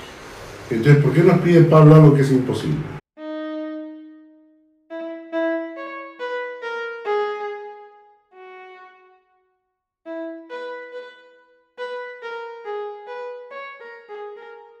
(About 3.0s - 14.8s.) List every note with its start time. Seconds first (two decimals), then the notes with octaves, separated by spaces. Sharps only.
3.18 D#4
4.91 E4
5.33 E4
5.77 C#5
6.20 B4
6.62 A#4
7.05 G#4
8.34 F#4
10.06 E4
10.50 B4
10.93 B4
11.78 B4
12.22 A#4
12.65 G#4
13.07 B4
13.51 C#5
13.80 A#4
14.09 G#4
14.36 A#4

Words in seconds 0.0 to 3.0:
Entonces, ¿por qué nos pide Pablo algo que es imposible?